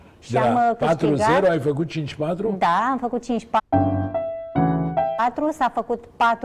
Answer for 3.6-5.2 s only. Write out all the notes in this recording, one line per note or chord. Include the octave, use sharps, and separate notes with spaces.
G1 F#2 D3 E5 G5
E5
D2 C#3 E3 F#5
E5 G5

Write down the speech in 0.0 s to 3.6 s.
Și de am la uh, câștigat. 4-0 ai făcut 5-4? Da, am făcut 5-4,